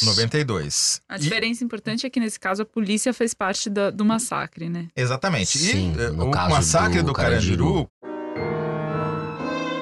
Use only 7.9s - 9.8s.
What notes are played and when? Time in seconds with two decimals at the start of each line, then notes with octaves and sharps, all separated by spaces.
8.03 B2 G3 D#4
8.36 C#2 A#2 D#3 A3 F#4 C7
8.89 G1 A2 D3 E6
9.39 E3 B3 C#4 D#4 C5 C6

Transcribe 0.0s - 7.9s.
92. A E- diferença importante é que nesse caso a polícia fez parte da- do massacre, né? Exatamente. Sim, e eh, no o caso massacre do do, Carandiru, Carandiru.